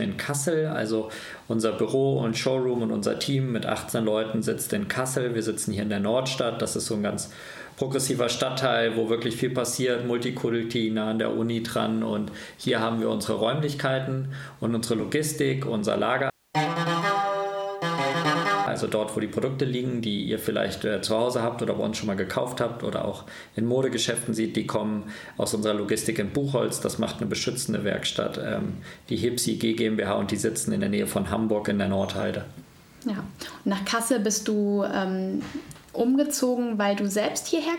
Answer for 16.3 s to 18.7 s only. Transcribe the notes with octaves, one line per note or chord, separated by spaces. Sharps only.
D3
E3
E3
E3
G3
E3
C3
E3
D3
E3
G3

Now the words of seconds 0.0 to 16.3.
in Kassel, also unser Büro und Showroom und unser Team mit 18 Leuten sitzt in Kassel. Wir sitzen hier in der Nordstadt. Das ist so ein ganz progressiver Stadtteil, wo wirklich viel passiert, Multikulti nah an der Uni dran. Und hier haben wir unsere Räumlichkeiten und unsere Logistik, unser Lager,